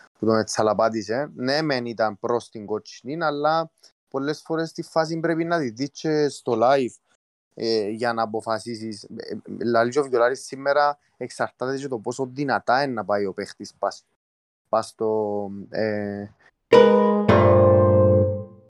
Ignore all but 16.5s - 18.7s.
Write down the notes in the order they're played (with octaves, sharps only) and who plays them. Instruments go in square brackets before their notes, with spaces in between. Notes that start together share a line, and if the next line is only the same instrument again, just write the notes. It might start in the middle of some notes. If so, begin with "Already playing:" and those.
[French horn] G#3 [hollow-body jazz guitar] A#4 B4
[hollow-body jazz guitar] G2 A#2 A3 [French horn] C5